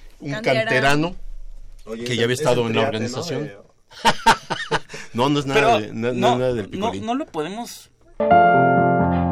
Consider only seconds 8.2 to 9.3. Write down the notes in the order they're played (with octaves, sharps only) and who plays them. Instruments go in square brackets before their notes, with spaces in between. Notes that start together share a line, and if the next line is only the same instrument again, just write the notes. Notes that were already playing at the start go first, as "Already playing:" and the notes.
Already playing: [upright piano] A3 D5
F3 F5
C3
F3
F2